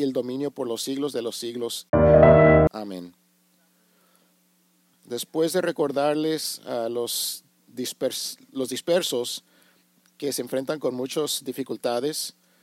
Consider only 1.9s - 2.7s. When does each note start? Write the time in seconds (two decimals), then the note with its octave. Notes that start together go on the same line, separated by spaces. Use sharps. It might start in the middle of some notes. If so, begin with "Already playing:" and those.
1.93 D#2 D5
2.14 D#5
2.23 D#2 E5